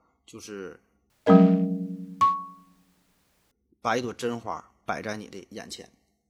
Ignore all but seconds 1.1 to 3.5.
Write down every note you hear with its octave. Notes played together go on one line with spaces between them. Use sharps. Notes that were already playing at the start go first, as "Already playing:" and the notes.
F3 F#3 G#3 C#4 A#4 D#5
C#6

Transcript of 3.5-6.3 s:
把一朵真花摆在你的眼前。